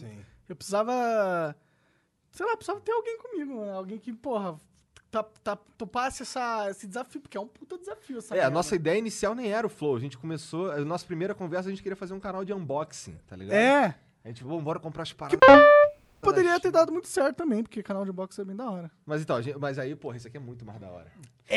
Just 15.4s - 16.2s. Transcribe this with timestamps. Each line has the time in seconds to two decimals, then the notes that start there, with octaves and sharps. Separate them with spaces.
15.42 C5
15.48 C#4
15.54 D5